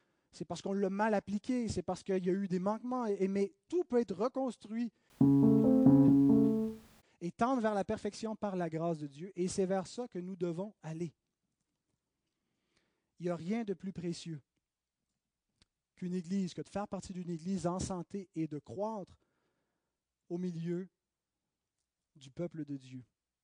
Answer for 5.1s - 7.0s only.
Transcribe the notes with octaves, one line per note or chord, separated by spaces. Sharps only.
C#3
A3
C4
C#3
C#3
A3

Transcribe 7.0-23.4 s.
et tendre vers la perfection par la grâce de Dieu. Et c'est vers ça que nous devons aller. Il n'y a rien de plus précieux qu'une Église, que de faire partie d'une Église en santé et de croître au milieu du peuple de Dieu,